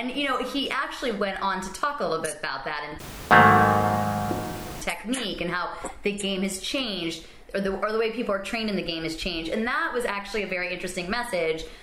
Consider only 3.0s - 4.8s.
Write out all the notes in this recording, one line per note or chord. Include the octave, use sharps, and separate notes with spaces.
G#2 D#3 F#3 A3 A#3